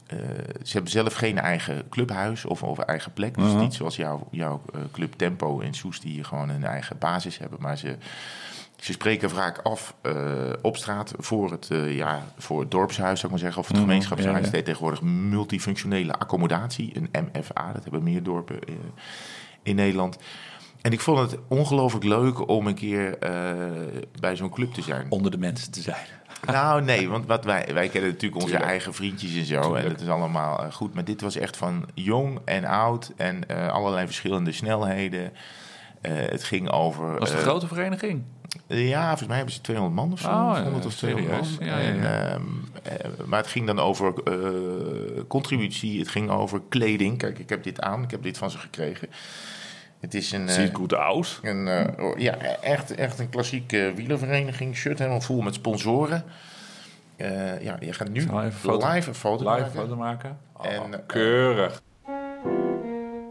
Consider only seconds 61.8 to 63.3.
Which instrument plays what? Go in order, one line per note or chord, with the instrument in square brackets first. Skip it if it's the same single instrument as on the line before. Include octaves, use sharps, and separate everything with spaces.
[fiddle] C#4
[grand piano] E3 G3 C4 F4 [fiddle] B3
[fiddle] A#3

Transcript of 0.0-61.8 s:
ze hebben zelf geen eigen clubhuis of, of eigen plek. Dus Mhm. niet zoals jouw, jouw club Tempo in Soest, die hier gewoon een eigen basis hebben. Maar ze, ze spreken vaak af op straat voor het, ja, voor het dorpshuis, zou ik maar zeggen. Of het gemeenschapshuis. ja, ja. Het heet tegenwoordig multifunctionele accommodatie, een MFA. Dat hebben meer dorpen in Nederland. En ik vond het ongelooflijk leuk om een keer bij zo'n club te zijn. Onder de mensen te zijn. Nou, nee, want wat wij, wij kennen natuurlijk onze Tuurlijk. eigen vriendjes en zo. Tuurlijk. En dat is allemaal eh, goed. Maar dit was echt van jong en oud en eh, allerlei verschillende snelheden. Eh, het ging over. Was het een grote vereniging? ja, volgens mij hebben ze 200 man of zo. Oh, ja, 100 of 200 serieus? man. Ja, ja, En, ehm, eh, maar het ging dan over contributie. Het ging over kleding. Kijk, ik heb dit aan. Ik heb dit van ze gekregen. Het is een... eh, Ziet goed uit. een, eh, oh, ja, echt, echt een klassieke wielervereniging. Shirt helemaal vol met sponsoren. Eh, ja, je gaat nu foto- live een foto Live maken. foto maken. Oh, En, eh, keurig.